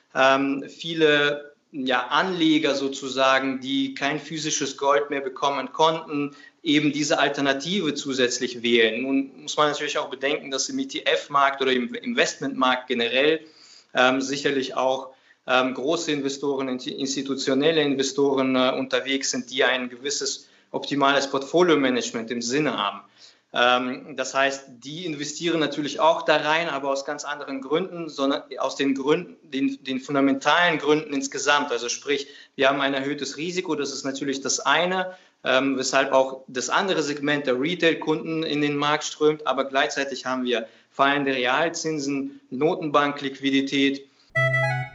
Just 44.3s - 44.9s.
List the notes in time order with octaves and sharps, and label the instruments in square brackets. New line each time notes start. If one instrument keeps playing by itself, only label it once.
[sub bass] C3 [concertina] E5
[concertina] E5
G#5
F#5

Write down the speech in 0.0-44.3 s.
ähm, viele ja, Anleger sozusagen, die kein physisches Gold mehr bekommen konnten, eben diese Alternative zusätzlich wählen. Nun muss man natürlich auch bedenken, dass im ETF-Markt oder im Investmentmarkt generell ähm, sicherlich auch ähm, große Investoren, institutionelle Investoren äh, unterwegs sind, die ein gewisses optimales Portfolio-Management im Sinne haben. Ähm, das heißt, die investieren natürlich auch da rein, aber aus ganz anderen Gründen, sondern aus den Gründen, den, den fundamentalen Gründen insgesamt. Also sprich, wir haben ein erhöhtes Risiko, das ist natürlich das eine, ähm, weshalb auch das andere Segment der Retail-Kunden in den Markt strömt, aber gleichzeitig haben wir fallende Realzinsen, Notenbankliquidität